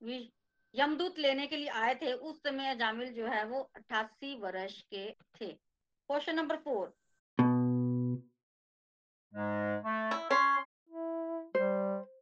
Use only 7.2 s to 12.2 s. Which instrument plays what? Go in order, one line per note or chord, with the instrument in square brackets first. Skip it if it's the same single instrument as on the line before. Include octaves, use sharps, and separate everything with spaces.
[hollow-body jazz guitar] B2
[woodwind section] G#2 G#3
A3
[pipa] E4
[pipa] C#4 [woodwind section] C6
[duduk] E4
[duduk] G3 [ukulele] C5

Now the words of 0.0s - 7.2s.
यमदूत लेने के लिए आए थे, उस समय अजामिल जो है वो 88 वर्ष के थे। Question number four.